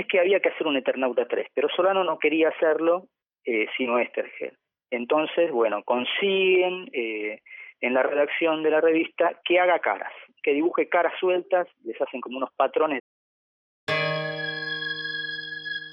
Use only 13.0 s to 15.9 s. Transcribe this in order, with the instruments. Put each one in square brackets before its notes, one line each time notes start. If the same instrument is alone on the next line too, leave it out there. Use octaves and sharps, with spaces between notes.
[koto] D#3 D5 [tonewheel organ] G#6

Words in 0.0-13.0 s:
que había que hacer un Eternauta 3, pero Solano no quería hacerlo eh, sino Estergel. Entonces, bueno, consiguen eh, en la redacción de la revista que haga caras, que dibuje caras sueltas, les hacen como unos patrones